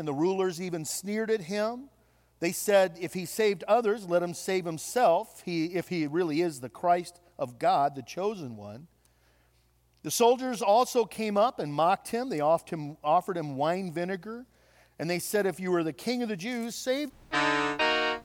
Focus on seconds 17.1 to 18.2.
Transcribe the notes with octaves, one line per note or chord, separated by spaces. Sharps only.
D3 D#4
A#3 D#4 F#4 A#4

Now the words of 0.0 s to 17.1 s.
and the rulers even sneered at him. They said, If he saved others, let him save himself, he, if he really is the Christ of God, the chosen one. The soldiers also came up and mocked him. They offered him wine vinegar, and they said, If you are the king of the Jews, save